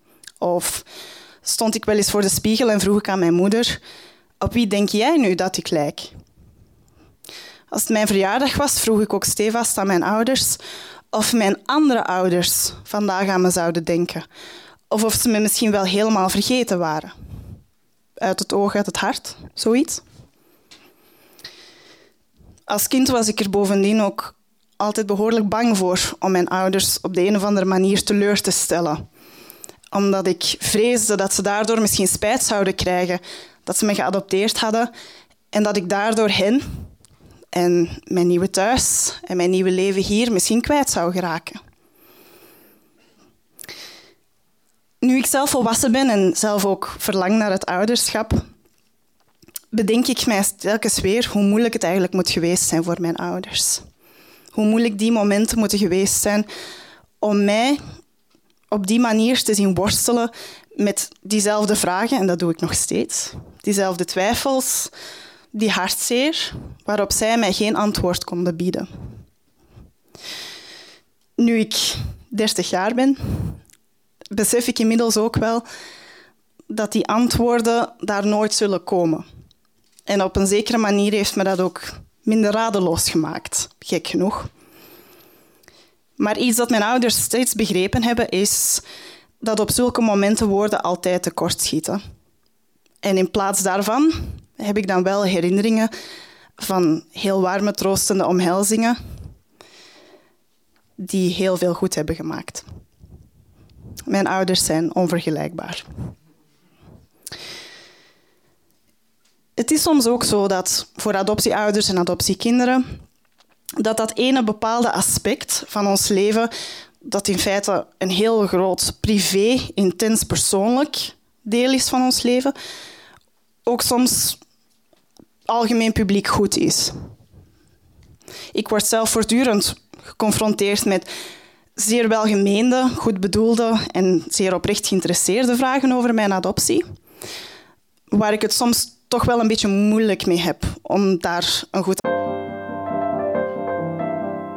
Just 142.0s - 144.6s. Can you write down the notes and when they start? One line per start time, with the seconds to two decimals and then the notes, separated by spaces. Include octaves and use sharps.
142.04 G2 C5
142.26 G3
142.48 G3
142.69 G2
142.86 G2 E5
143.01 E5
143.13 G3
143.19 D5
143.35 G3 C5
143.56 G2
143.67 C5
143.78 E3
143.99 G2 E5
144.21 G3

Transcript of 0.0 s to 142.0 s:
Of stond ik wel eens voor de spiegel en vroeg ik aan mijn moeder: Op wie denk jij nu dat ik lijk? Als het mijn verjaardag was, vroeg ik ook stevast aan mijn ouders of mijn andere ouders vandaag aan me zouden denken. Of of ze me misschien wel helemaal vergeten waren. Uit het oog, uit het hart, zoiets. Als kind was ik er bovendien ook altijd behoorlijk bang voor om mijn ouders op de een of andere manier teleur te stellen. Omdat ik vreesde dat ze daardoor misschien spijt zouden krijgen dat ze me geadopteerd hadden en dat ik daardoor hen, en mijn nieuwe thuis en mijn nieuwe leven hier misschien kwijt zou geraken. Nu ik zelf volwassen ben en zelf ook verlang naar het ouderschap, bedenk ik mij telkens weer hoe moeilijk het eigenlijk moet geweest zijn voor mijn ouders. Hoe moeilijk die momenten moeten geweest zijn om mij op die manier te zien worstelen met diezelfde vragen, en dat doe ik nog steeds, diezelfde twijfels, die hartzeer, waarop zij mij geen antwoord konden bieden. Nu ik 30 jaar ben, besef ik inmiddels ook wel dat die antwoorden daar nooit zullen komen. En op een zekere manier heeft me dat ook minder radeloos gemaakt, gek genoeg. Maar iets dat mijn ouders steeds begrepen hebben, is dat op zulke momenten woorden altijd tekortschieten. En in plaats daarvan heb ik dan wel herinneringen van heel warme, troostende omhelzingen die heel veel goed hebben gemaakt. Mijn ouders zijn onvergelijkbaar. Het is soms ook zo dat voor adoptieouders en adoptiekinderen dat dat ene bepaalde aspect van ons leven, dat in feite een heel groot privé, intens persoonlijk deel is van ons leven, ook soms algemeen publiek goed is. Ik word zelf voortdurend geconfronteerd met zeer welgemeende, goed bedoelde en zeer oprecht geïnteresseerde vragen over mijn adoptie, waar ik het soms toch wel een beetje moeilijk mee heb om daar een goed